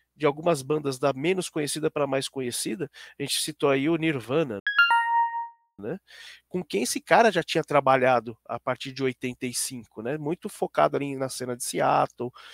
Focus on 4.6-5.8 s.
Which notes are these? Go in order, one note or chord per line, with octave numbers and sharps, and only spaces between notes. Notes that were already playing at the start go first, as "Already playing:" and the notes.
G#6
F6
A#5